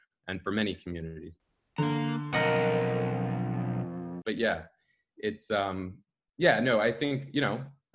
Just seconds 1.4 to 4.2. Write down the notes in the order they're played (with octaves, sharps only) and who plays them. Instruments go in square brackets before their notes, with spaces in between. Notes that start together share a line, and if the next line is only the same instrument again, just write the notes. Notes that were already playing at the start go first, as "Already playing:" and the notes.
[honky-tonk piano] D3 [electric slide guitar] A#3 A#5
[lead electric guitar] B1 [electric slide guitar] F2 [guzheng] A#4 D#5 F#5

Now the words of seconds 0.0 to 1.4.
and for many communities.